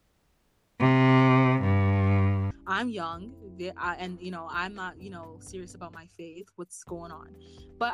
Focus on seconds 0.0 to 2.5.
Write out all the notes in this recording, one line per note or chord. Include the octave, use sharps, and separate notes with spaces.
C3
G2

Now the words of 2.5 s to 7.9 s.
I'm young, and you know I'm not you know serious about my faith. What's going on? But